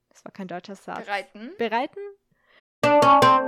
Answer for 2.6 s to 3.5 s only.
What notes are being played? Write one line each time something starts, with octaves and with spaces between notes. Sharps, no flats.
D4
C#4
C4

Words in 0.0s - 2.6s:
Das war kein deutscher Satz. Bereiten. Bereiten?